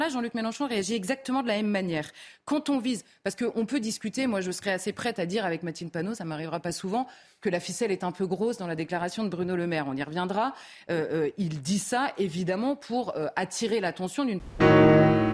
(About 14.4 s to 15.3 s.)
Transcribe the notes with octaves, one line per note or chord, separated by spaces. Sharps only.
A2 D#3 F#3